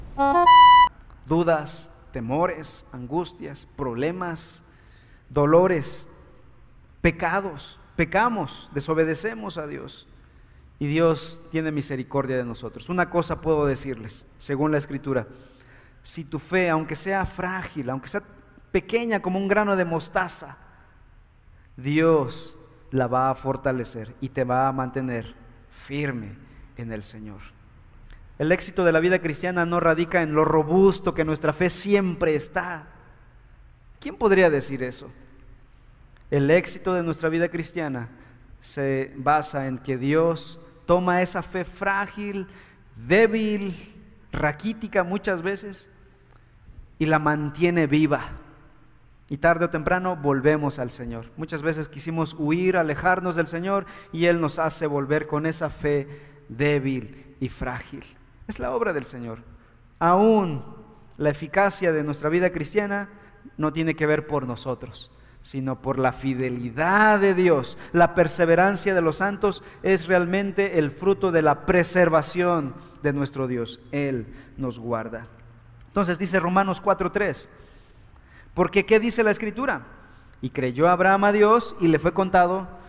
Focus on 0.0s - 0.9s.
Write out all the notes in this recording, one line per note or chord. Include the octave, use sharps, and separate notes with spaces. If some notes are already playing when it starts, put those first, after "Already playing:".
C#4
F4
B5